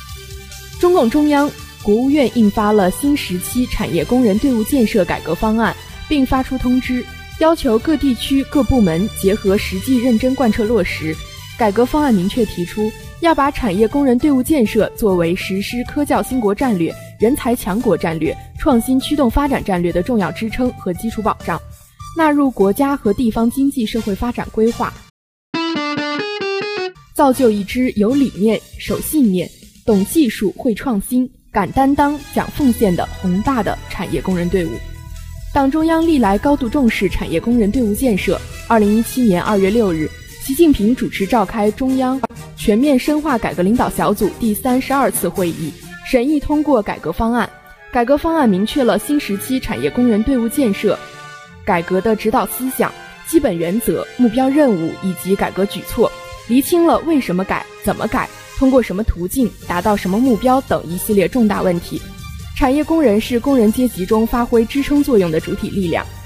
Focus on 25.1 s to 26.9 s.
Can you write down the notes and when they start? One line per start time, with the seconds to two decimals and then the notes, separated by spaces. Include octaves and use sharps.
25.55 E4
25.76 D4
25.98 D4
26.20 G#4
26.41 G4
26.62 G#4
26.78 F#4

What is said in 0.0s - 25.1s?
中共中央、国务院印发了新时期产业工人队伍建设改革方案，并发出通知，要求各地区各部门结合实际认真贯彻落实。改革方案明确提出，要把产业工人队伍建设作为实施科教兴国战略、人才强国战略、创新驱动发展战略的重要支撑和基础保障，纳入国家和地方经济社会发展规划，